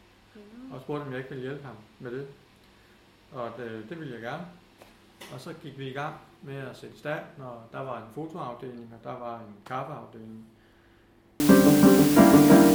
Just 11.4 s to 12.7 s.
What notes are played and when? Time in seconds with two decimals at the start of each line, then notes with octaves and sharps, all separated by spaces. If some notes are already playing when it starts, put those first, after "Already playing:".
Already playing: D3
11.49 G3 C4 G4
11.66 D3
11.83 G3 C4 G4
11.99 D3
12.16 G3 A#3 E4 A#4
12.33 D3
12.49 G3 A#3 E4 A#4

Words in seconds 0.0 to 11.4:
Mm. Og spurgte, om jeg ikke ville hjælpe ham med det. Og det, det ville jeg gerne. Og så gik vi i gang med at sætte stand, og der var en fotoafdeling, og der var en kaffeafdeling.